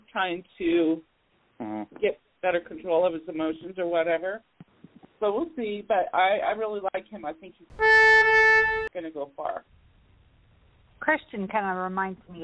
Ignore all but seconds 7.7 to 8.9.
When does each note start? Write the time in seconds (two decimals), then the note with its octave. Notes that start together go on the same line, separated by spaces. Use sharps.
7.81 A4
8.23 A4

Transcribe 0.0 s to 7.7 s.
trying to Mhm. get better control of his emotions or whatever. So we'll see. But I, I really like him. I think he's